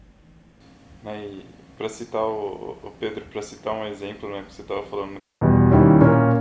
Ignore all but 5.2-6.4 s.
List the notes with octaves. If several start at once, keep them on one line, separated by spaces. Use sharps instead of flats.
E2 B2 G3
D#2 D#3 G3 C#4 E4
A#2 A#3 C#4